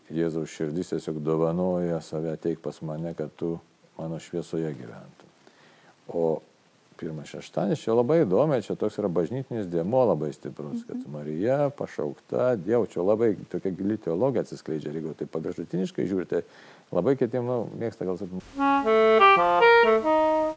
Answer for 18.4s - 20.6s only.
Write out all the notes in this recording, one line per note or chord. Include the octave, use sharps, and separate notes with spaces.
C#4
A3
G4
F3
A#4
A3
D#4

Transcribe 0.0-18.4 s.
Jėzaus širdis tiesiog dovanoja save ateik pas mane, kad tu mano šviesoje gyventum. O pirmas šeštadienis, čia labai įdomi, čia toks yra bažnytinis dėmo labai stiprus, kad mhm. Marija pašaukta Dievo, čia labai tokia gili teologija atsiskleidžia, jeigu tai paviršutiniškai žiūrite, labai kitiems, nu, mėgsta gal,